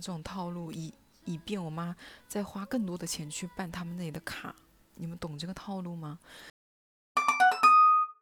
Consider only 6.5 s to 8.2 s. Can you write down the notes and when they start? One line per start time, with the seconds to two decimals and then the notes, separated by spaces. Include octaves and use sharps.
7.17 D6
7.28 D6
7.40 F#5
7.52 E6
7.63 D#6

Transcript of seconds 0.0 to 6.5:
这种套路以以便我妈再花更多的钱去办他们那里的卡，你们懂这个套路吗？